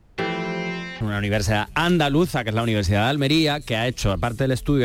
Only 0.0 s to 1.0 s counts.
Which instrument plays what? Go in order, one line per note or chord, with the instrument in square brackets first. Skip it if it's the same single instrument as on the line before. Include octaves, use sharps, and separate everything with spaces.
[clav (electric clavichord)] E3 A3 E4 [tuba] F3 [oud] G3 [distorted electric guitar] C4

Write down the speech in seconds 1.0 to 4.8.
una universidad andaluza, que es la Universidad de Almería, que ha hecho, aparte del estudio,